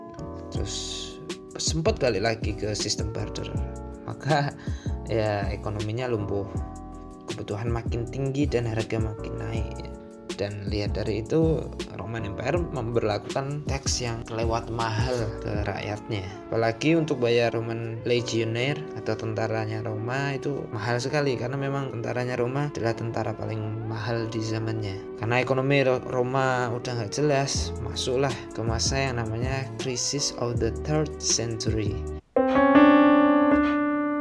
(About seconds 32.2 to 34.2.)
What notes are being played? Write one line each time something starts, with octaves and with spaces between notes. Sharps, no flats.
C4
C#4
D4
D4